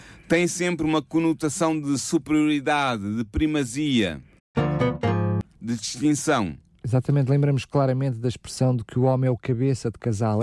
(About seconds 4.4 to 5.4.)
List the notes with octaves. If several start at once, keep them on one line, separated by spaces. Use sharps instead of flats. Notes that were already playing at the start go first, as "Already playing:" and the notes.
D2 D3 F3 A#3
B2 B3
G#2 F3 A#3